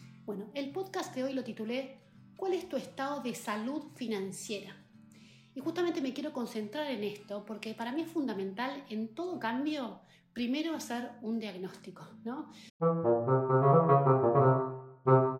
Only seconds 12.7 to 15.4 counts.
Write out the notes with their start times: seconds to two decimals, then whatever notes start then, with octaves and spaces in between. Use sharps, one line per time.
12.81 E3
13.04 A#2
13.27 C3
13.49 C3
13.62 C#3
13.72 E3
13.88 C#3
14.06 C3
14.23 A#2
14.34 C#3
14.39 C3
15.07 C3